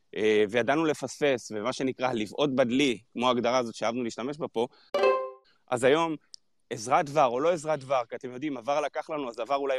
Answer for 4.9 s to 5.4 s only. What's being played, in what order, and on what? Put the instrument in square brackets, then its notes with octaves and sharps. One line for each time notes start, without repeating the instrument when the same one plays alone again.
[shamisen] D5
G4
C5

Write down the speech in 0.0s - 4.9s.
אה, וידענו לפספס, ומה שנקרא לבעוט בדלי, כמו ההגדרה הזאת שאהבנו להשתמש בה פה,